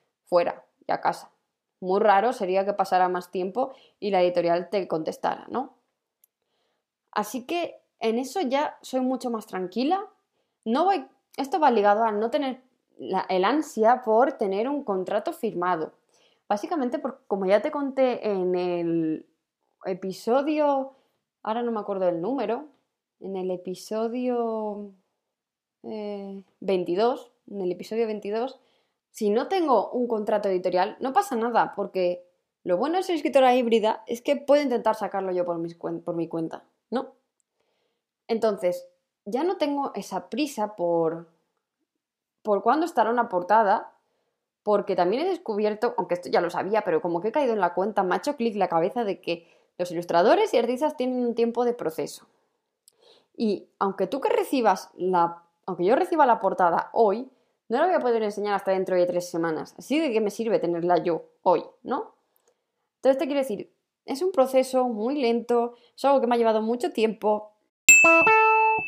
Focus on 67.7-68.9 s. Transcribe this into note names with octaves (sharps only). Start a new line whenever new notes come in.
E7
E4
A4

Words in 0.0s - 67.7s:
fuera y a casa. Muy raro sería que pasara más tiempo y la editorial te contestara, ¿no? Así que en eso ya soy mucho más tranquila. No voy, esto va ligado a no tener el ansia por tener un contrato firmado. Básicamente, porque como ya te conté en el episodio ahora no me acuerdo del número, en el episodio 22, eh, en el episodio 22, si no tengo un contrato editorial, no pasa nada, porque lo bueno de ser escritora híbrida es que puedo intentar sacarlo yo por, por mi cuenta, ¿no? Entonces, ya no tengo esa prisa por, por cuándo estará una portada, porque también he descubierto, aunque esto ya lo sabía, pero como que he caído en la cuenta, me ha hecho clic la cabeza de que los ilustradores y artistas tienen un tiempo de proceso. Y aunque tú que recibas la, aunque yo reciba la portada hoy, no la voy a poder enseñar hasta dentro de tres semanas. Así de qué me sirve tenerla yo hoy, ¿no? Entonces te quiero decir, es un proceso muy lento, es algo que me ha llevado mucho tiempo,